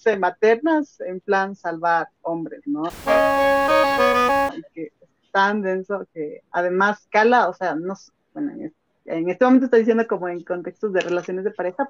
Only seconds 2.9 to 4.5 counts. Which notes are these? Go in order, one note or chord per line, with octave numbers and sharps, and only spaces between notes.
A#3 C#4 D#5
C#5
D#4 C#5
C#4
B3
B3
C#4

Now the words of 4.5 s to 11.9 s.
Y que es tan denso que además cala, o sea, no, bueno, en este en este momento estoy diciendo como en contextos de relaciones de pareja,